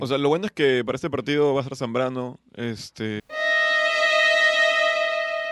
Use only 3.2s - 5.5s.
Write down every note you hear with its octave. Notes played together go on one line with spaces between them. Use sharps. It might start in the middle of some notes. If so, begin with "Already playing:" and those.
D#5 E5